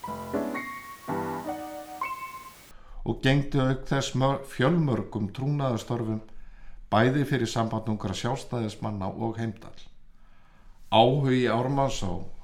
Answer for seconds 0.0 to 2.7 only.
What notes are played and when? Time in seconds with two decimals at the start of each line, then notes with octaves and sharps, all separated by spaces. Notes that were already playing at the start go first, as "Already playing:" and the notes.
0.04 F1 B5
0.33 G#3 B3 C#4 D4 E4
0.54 C#6 A#6 C7 C#7
1.07 G2 E3 B3 G4
1.44 D#4 D5 F#5
2.01 C6 C#7 E7